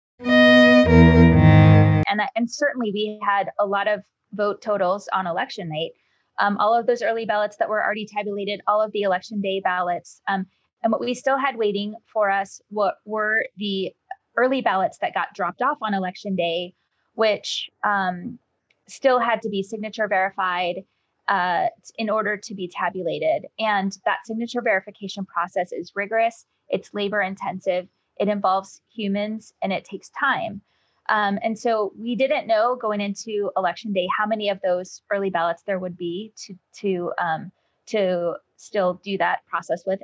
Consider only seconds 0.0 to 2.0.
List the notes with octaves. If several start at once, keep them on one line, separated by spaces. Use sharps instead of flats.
B3 D#5
E2 A#4
G#2 D#3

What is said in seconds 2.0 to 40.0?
And and certainly we had a lot of vote totals on election night. Um, all of those early ballots that were already tabulated, all of the election day ballots, um, and what we still had waiting for us what were the early ballots that got dropped off on election day, which um, still had to be signature verified uh, in order to be tabulated. And that signature verification process is rigorous, it's labor intensive, it involves humans, and it takes time. Um, and so we didn't know going into election day how many of those early ballots there would be to to um, to still do that process with.